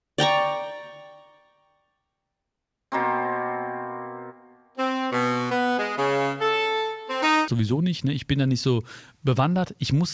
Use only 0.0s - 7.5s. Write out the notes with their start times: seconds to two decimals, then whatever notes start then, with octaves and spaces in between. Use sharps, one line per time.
0.18 D5 G5 A#5 C#6
2.92 B2 A#3 C4
4.78 C4
5.12 B2
5.51 B3
5.78 G#3
5.97 C#3
6.40 A4
7.09 C4
7.22 D#4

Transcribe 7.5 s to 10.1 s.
sowieso nicht. Ne? Ich bin da nicht so bewandert. Ich muss